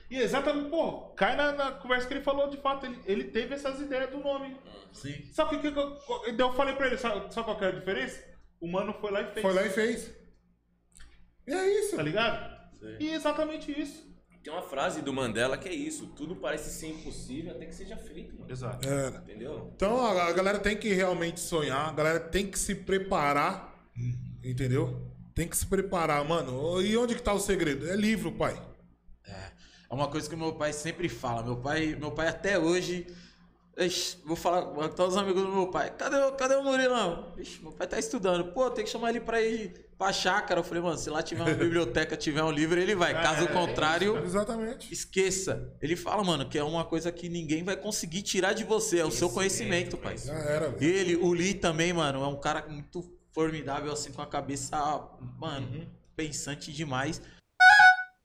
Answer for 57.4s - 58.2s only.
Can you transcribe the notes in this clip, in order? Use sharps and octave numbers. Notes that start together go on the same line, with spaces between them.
F#5
G#5
F#5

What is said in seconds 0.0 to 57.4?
E exatamente, pô, cai na, na conversa que ele falou, de fato, ele, ele teve essas ideias do nome. Sim. Sabe o que, que eu, eu falei pra ele, sabe, sabe qual que é a diferença? O mano foi lá e fez. Foi lá e fez. E é isso. Tá ligado? E exatamente isso. Tem uma frase do Mandela que é isso. Tudo parece ser impossível até que seja feito, mano. Exato. É. Entendeu? Então a, galera tem que realmente sonhar, a galera tem que se preparar, entendeu? Tem que se preparar, mano. E onde que tá o segredo? É livro, pai. É uma coisa que meu pai sempre fala. Meu pai, meu pai até hoje. Ixi, vou falar com todos os amigos do meu pai. Cadê, o- cadê o Murilão? Ixi, meu pai tá estudando. Pô, tem que chamar ele pra ir pra chácara. Eu falei, mano, se lá tiver uma biblioteca, tiver um livro, ele vai. Caso É, contrário, Exatamente. esqueça. Ele fala, mano, que é uma coisa que ninguém vai conseguir tirar de você. É o seu conhecimento, pai. Já era, velho. Ele, o Lee também, mano, é um cara muito formidável, assim, com a cabeça, mano, pensante demais.